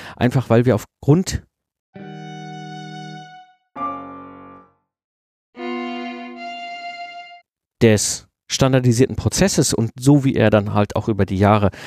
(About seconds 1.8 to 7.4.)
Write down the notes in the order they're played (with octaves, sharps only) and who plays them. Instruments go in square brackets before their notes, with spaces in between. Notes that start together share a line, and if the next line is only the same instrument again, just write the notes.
[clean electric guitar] D#3 G3 [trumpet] F#5
[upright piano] F#1 C#4 F5 D6
[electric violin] B3 F4
F5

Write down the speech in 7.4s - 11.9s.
des standardisierten Prozesses und so wie er dann halt auch über die Jahre